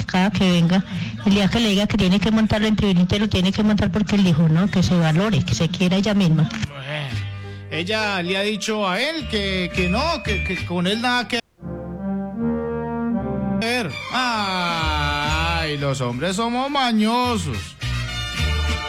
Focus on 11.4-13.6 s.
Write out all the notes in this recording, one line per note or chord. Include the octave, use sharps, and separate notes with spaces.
D2 C3 F3
G3
D#2 A#3
D2 C3 G3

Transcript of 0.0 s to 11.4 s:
cada que venga, el día que le diga que tiene que montarlo en tribunite, lo tiene que montar porque él dijo, no, que se valore, que se quiera ella misma. Ella le ha dicho a él que, que no, que, que con él nada que